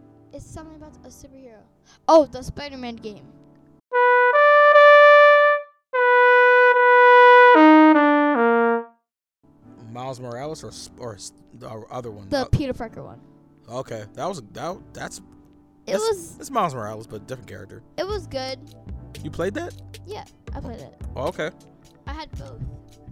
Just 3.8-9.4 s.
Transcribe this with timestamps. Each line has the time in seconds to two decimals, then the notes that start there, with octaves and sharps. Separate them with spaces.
3.93 B4
4.33 D5
4.74 D5
5.95 B4
6.74 B4
7.55 D#4
7.95 D4
8.36 A#3